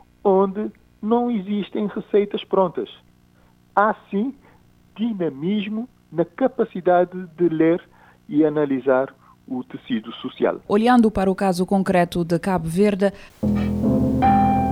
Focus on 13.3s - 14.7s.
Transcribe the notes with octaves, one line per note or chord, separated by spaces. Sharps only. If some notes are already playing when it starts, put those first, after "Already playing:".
E1
D2 C3
E1 G5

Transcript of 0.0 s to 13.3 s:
onde não existem receitas prontas. Há sim dinamismo na capacidade de ler e analisar o tecido social. Olhando para o caso concreto de Cabo Verde,